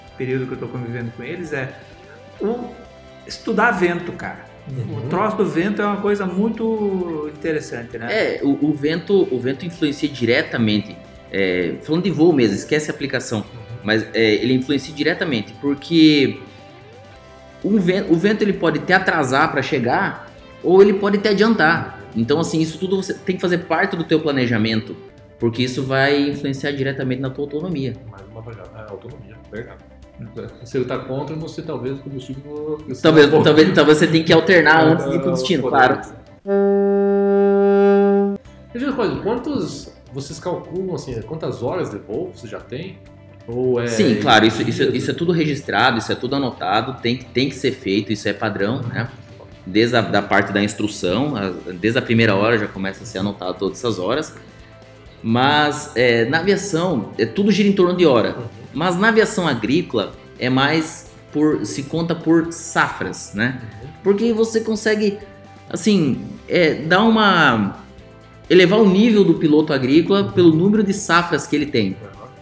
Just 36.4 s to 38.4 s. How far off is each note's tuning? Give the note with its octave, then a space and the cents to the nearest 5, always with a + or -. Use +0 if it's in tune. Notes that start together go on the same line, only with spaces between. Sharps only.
G3 +30